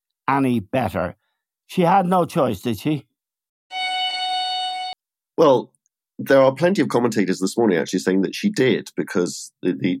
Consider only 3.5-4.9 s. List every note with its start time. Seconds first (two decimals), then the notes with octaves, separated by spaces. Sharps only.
3.73 F#5
4.13 F#5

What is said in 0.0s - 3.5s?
any better. She had no choice, did she?